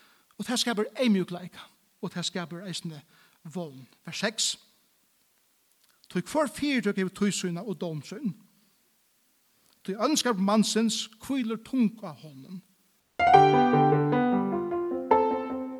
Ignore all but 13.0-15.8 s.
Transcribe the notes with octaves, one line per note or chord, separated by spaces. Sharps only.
F5
F#5
D3 G4 G5
B3
D3
D3
B3
G3
F4
F4
C4
C4 A4 A5
C4
C4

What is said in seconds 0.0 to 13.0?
Og det skaper ei mjukleika, og det skaper eisne voln. Vers 6. Tog for fyrir tøyk hever tøysyna og domsyna. Tøy ønskar mansens kviler tung av hånden.